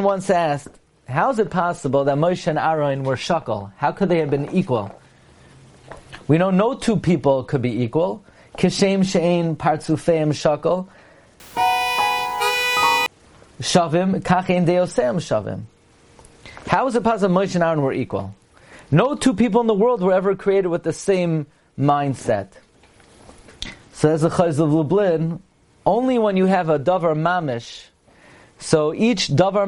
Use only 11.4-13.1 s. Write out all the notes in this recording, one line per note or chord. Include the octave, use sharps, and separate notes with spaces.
B4 F#5 A#5
G#5 B5
G#4 B4
D#6
A#5 C#6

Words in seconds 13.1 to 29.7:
shavim, kachein deoseim shavim. How is it possible Moshe and Aaron were equal? No two people in the world were ever created with the same mindset. Says the Chayz of Lublin, only when you have a davar mamish, so each davar